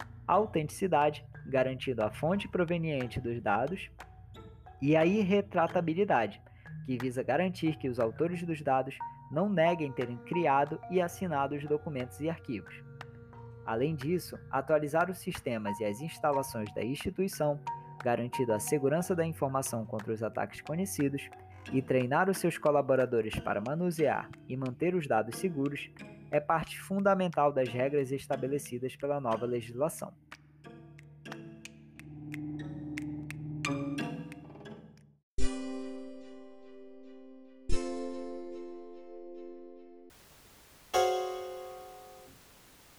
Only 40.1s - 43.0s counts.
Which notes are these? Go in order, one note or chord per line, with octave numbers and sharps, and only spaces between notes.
F#4 G#4 C5 C#5 F5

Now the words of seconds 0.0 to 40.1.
autenticidade, garantindo a fonte proveniente dos dados, e a irretratabilidade, que visa garantir que os autores dos dados não neguem terem criado e assinado os documentos e arquivos. Além disso, atualizar os sistemas e as instalações da instituição, garantindo a segurança da informação contra os ataques conhecidos, e treinar os seus colaboradores para manusear e manter os dados seguros é parte fundamental das regras estabelecidas pela nova legislação.